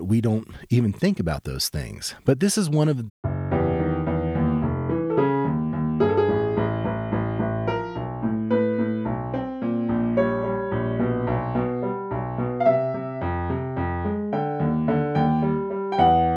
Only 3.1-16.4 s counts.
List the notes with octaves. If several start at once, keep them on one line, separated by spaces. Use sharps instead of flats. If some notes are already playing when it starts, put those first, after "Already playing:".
F#1
E2 G4
D#3
E2
D#2
F1
E3
A4
C#3 G#4
D#2
D#2
G2 G#4
A4
G#4
A1
A1
A1
A1
A1
F3 A#4
B1
A2
A2 B4
A2
B1
C4
A#2
A#1
G3 C#5
G3
A#1
B2
B1
B2
G3
B1
B2
F5
C3 E5
C3
F2
C3
F2
G#3
D3 G5
D#2
D3
D#2 G5
G3
G3
G5
E2 F#5